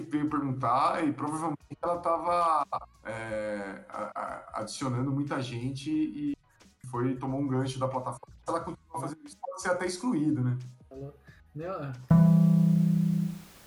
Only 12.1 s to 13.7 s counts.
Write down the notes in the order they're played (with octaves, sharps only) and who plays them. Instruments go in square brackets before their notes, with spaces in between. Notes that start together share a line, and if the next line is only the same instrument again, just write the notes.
[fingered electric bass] E3 G3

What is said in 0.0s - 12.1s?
veio perguntar e provavelmente ela estava adicionando muita gente e foi tomou um gancho da plataforma. Se ela continuar fazendo isso, pode ser até excluído, né? Não,